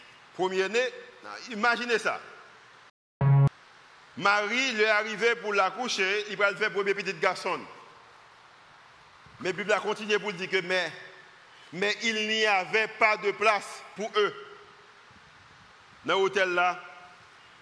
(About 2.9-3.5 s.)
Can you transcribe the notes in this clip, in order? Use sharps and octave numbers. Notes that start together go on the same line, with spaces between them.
C#3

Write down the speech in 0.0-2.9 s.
premier-né. Imaginez ça.